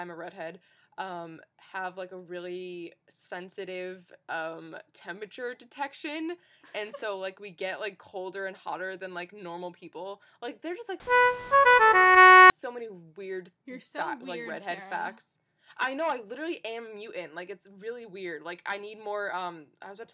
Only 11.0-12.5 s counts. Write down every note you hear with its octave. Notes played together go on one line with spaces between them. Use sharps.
B4
C#5
B4
A4
F#4
F#4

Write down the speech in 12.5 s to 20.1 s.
so many weird, You're so fa- weird, like redhead Kara. facts. I know. I literally am a mutant. Like it's really weird. Like I need more. Um, I was about to